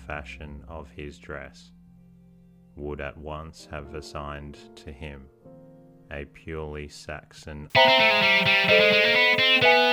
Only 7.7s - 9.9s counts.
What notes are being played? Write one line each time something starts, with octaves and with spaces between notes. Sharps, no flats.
B3 C5 E5 G5 A#5
C4
A3
G#3
G3
G3
G3 A4 C5 D#5
G#3
G#3
A#3
B3
C4
B3 B4 E5 G#5